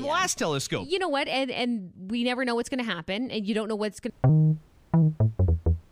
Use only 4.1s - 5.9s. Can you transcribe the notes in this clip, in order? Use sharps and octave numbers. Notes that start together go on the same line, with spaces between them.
C3
D#3
E3
D#3
A2
F#2
E2
E2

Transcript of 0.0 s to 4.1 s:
the yeah. last telescope. You know what? And and we never know what's going to happen, and you don't know what's going